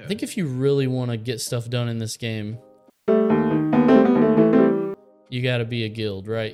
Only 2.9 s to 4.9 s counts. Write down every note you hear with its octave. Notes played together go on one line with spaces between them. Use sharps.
G3 A3
D#2
D#3
D#2 B3
A3 C4
G3
B3
D#2
A3
E3 A3
A3 C4
G3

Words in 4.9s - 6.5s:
you got to be a guild, right?